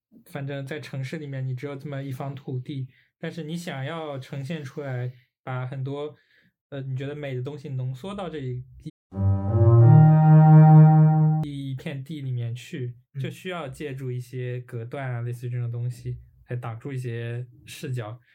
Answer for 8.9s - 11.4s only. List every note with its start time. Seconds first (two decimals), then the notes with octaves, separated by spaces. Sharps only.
9.13 G2
9.49 A#2
9.85 D#3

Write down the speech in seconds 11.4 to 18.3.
一片地里面去，就需要借助一些隔断啊，类似于这种东西来挡住一些视角，